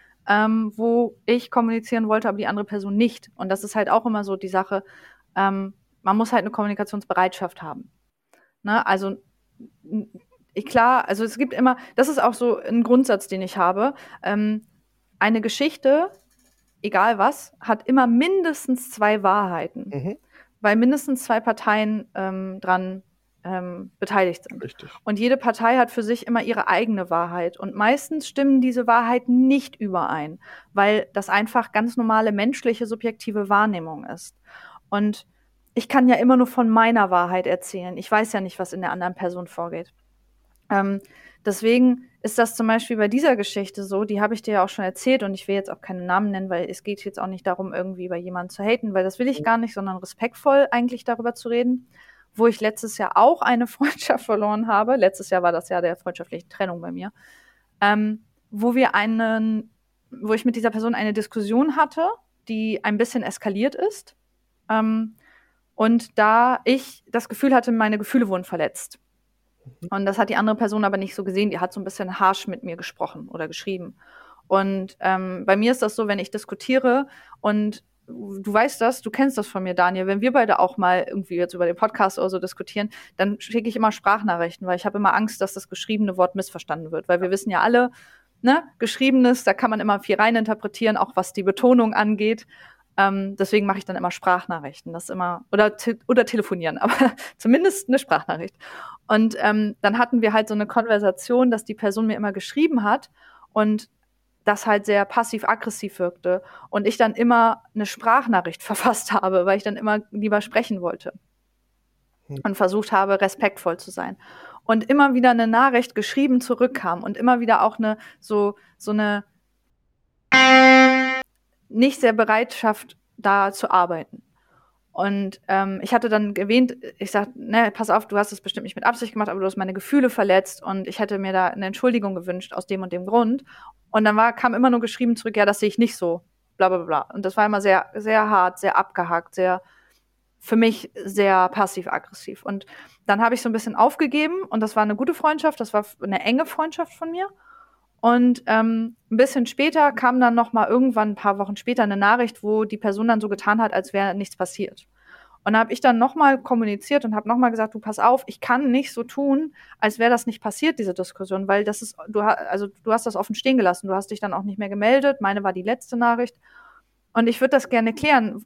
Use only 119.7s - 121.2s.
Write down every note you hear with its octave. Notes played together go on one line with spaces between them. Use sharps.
C4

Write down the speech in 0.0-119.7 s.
ähm, wo ich kommunizieren wollte, aber die andere Person nicht. Und das ist halt auch immer so die Sache. Ähm, man muss halt eine Kommunikationsbereitschaft haben. Ne? Also ich, klar, also es gibt immer, das ist auch so ein Grundsatz, den ich habe. Ähm, eine Geschichte, egal was, hat immer mindestens zwei Wahrheiten, mhm. weil mindestens zwei Parteien ähm, dran ähm, beteiligt sind. Richtig. Und jede Partei hat für sich immer ihre eigene Wahrheit. Und meistens stimmen diese Wahrheiten nicht überein, weil das einfach ganz normale menschliche subjektive Wahrnehmung ist. Und ich kann ja immer nur von meiner Wahrheit erzählen. Ich weiß ja nicht, was in der anderen Person vorgeht. Ähm, deswegen ist das zum Beispiel bei dieser Geschichte so, die habe ich dir ja auch schon erzählt und ich will jetzt auch keinen Namen nennen, weil es geht jetzt auch nicht darum, irgendwie bei jemandem zu haten, weil das will ich gar nicht, sondern respektvoll eigentlich darüber zu reden, wo ich letztes Jahr auch eine Freundschaft verloren habe. Letztes Jahr war das Jahr der freundschaftlichen Trennung bei mir, ähm, wo wir einen, wo ich mit dieser Person eine Diskussion hatte, die ein bisschen eskaliert ist. Ähm, und da ich das Gefühl hatte, meine Gefühle wurden verletzt. Mhm. Und das hat die andere Person aber nicht so gesehen. Die hat so ein bisschen harsh mit mir gesprochen oder geschrieben. Und ähm, bei mir ist das so, wenn ich diskutiere und du weißt das, du kennst das von mir, Daniel, wenn wir beide auch mal irgendwie jetzt über den Podcast oder so diskutieren, dann schicke ich immer Sprachnachrichten, weil ich habe immer Angst, dass das geschriebene Wort missverstanden wird. Weil wir wissen ja alle, ne, geschriebenes, da kann man immer viel reininterpretieren, auch was die Betonung angeht. Ähm, deswegen mache ich dann immer Sprachnachrichten. Das immer, oder, te oder telefonieren, aber zumindest eine Sprachnachricht. Und ähm, dann hatten wir halt so eine Konversation, dass die Person mir immer geschrieben hat und das halt sehr passiv-aggressiv wirkte. Und ich dann immer eine Sprachnachricht verfasst habe, weil ich dann immer lieber sprechen wollte. Hm. Und versucht habe, respektvoll zu sein. Und immer wieder eine Nachricht geschrieben zurückkam und immer wieder auch eine, so, so eine